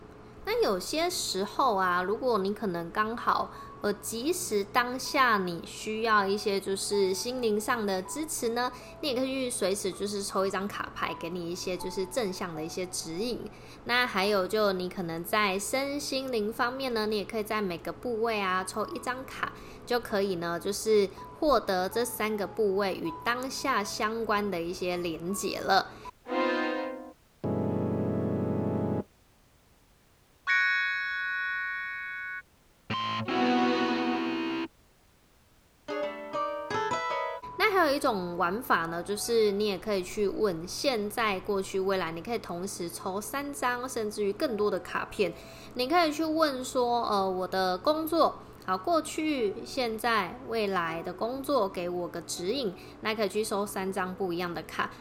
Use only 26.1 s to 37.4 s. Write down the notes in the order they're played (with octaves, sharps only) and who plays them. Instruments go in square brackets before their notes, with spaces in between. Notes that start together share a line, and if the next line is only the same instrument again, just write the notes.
[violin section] B3 C4 D#4 F4 C5
[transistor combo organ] G2 B2 E3 G#3 A3 C#4
[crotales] C#6 F#6 G#6 A#6 C#7 D7
[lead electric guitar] A2 C6
[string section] B3 F#4 [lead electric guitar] C4 E4
[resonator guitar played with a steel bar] D4 G#4 C#5
G3 A3 A4
D#4 A#4 D5
[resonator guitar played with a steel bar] E3 [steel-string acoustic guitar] G#4 A4
[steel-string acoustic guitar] B4 E5
[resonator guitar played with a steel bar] A#4 C#5 D#5